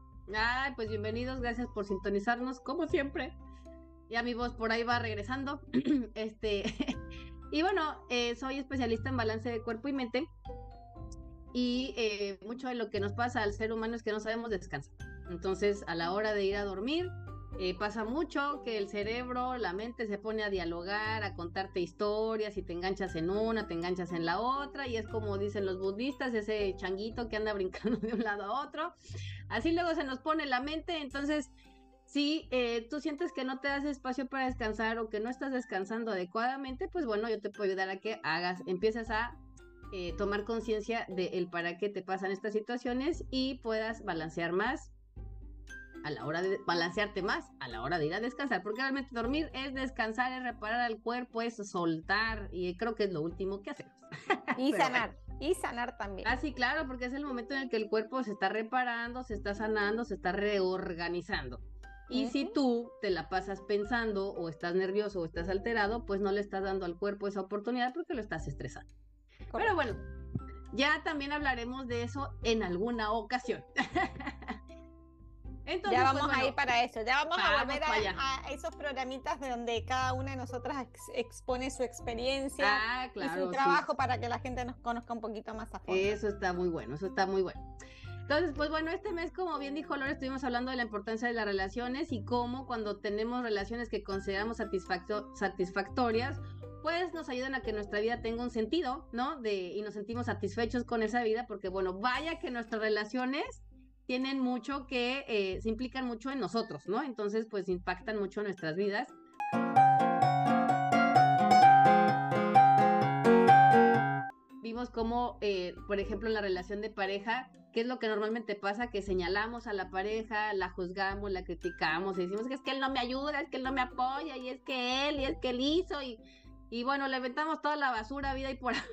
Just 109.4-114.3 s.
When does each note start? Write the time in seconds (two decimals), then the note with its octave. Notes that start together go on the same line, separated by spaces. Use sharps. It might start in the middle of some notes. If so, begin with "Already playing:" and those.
Already playing: G#5
109.52 F3 A#3 C#4
109.76 C#3 G5
109.99 F3 A#3 C#4
110.22 C#3 F#5
110.46 F3 A#3 C#4
110.68 C#3 F#5
110.92 F3 A#3 C#4 F5
111.15 C#3 F#5
111.38 F3 G#3
111.51 F#5
111.62 C#3 G5
111.85 F3 G#3
112.08 C#3
112.31 F3 G#3
112.54 C#3 G5
112.78 F3 G#3
113.01 C#3
113.24 F#3 A#3 C#4
113.47 C#3 G5
113.71 F#3 A#3 C#4
113.94 C#3